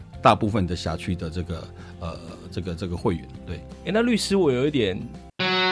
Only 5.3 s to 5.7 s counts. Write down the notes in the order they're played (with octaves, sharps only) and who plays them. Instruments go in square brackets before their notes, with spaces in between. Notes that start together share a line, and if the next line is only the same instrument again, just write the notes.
[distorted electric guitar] F#3